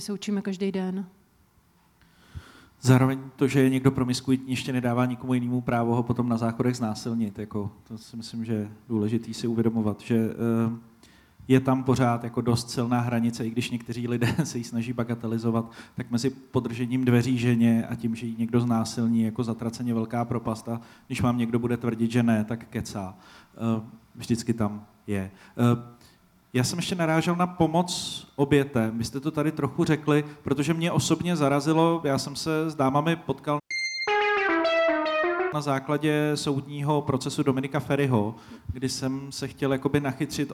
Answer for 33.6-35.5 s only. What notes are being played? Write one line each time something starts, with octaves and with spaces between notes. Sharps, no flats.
C7
G#4
G#4
G4
E4
E5
D#4
D#5
F4
F#4